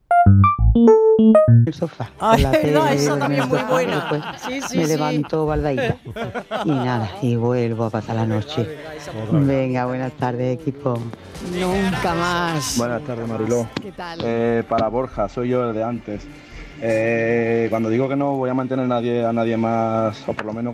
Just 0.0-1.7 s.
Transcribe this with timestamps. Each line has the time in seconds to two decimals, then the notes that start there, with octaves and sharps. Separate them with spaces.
0.11 F5
0.26 G2
0.44 D6
0.59 A1
0.75 A#3
0.87 A4
1.19 A3
1.35 D#5
1.48 A#2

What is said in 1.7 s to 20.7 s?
el sofá. Ay, la tele, no, también muy sofá, buena. después Sí, sí, me sí. levanto baldadita. Y nada, y vuelvo a pasar la noche. Venga, buenas tardes, equipo. Nunca más. Buenas tardes, Mariló. ¿Qué tal? Eh, para Borja, soy yo el de antes. Eh, cuando digo que no voy a mantener a nadie, a nadie más, o por lo menos